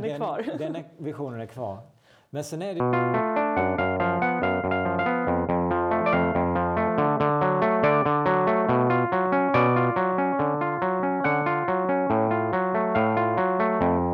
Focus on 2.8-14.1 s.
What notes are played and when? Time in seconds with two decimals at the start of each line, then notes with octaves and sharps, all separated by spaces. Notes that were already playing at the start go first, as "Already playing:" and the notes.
Already playing: B2
2.93 F4
3.14 A3
3.36 D4
3.57 F#2 F#5
3.78 F#2 F5
4.00 F3 F5
4.22 B3 F#5
4.42 F#2 F5
4.64 F#2
4.71 F5
4.85 F3
4.99 F5
5.06 B3
5.27 F2
5.49 F2
5.71 F3
5.91 A3
6.06 D5
6.13 F2 F5
6.35 F2
6.55 F3
6.77 A3
6.98 D3
7.20 D3
7.41 F#3
7.62 A3
7.83 D3 D5
8.05 D3
8.26 F#3
8.47 A3
8.69 B2
8.90 F4
9.12 F#3
9.32 C#4
9.54 B2 D5
9.76 F4
9.96 F#3
10.18 C#4
10.39 D3
10.61 F4
10.82 F#3
11.03 C#4
11.24 D3 F#5
11.46 F4
11.68 F#3
11.89 C#4
12.10 A2
12.31 F4
12.53 F#3
12.75 A3
12.95 A2 F5
13.17 F4
13.37 F#3
13.60 A3
13.81 F2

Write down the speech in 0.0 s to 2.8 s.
är kvar. Den, den visionen är kvar. Men sen är det